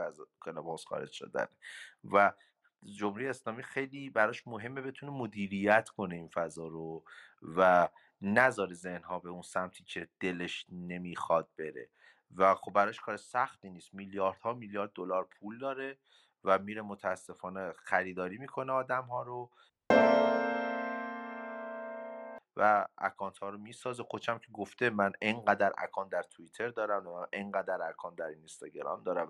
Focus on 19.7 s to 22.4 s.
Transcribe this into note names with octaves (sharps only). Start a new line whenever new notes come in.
A#3 C4 A4 C5 D5 E5